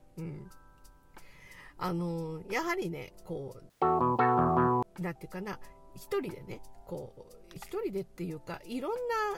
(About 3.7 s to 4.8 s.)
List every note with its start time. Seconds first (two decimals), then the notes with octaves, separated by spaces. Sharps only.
3.82 E2 F#4 A4
4.01 B2
4.19 B2 F#4 A4
4.38 E2
4.57 B2